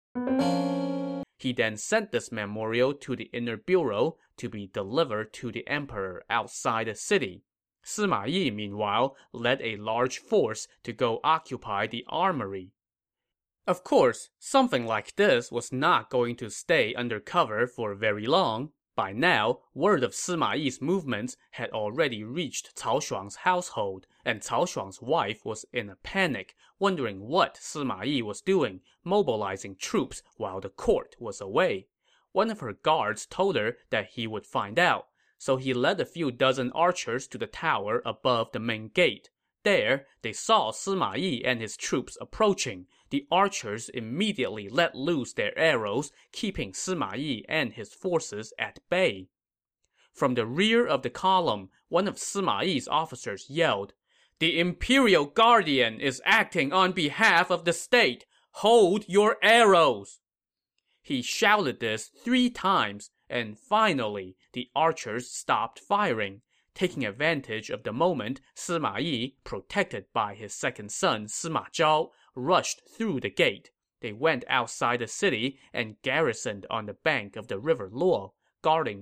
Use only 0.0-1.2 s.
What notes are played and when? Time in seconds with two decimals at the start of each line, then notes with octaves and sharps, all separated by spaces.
0.15 B3
0.27 C4
0.39 F3 A#3 C#4 D4 F4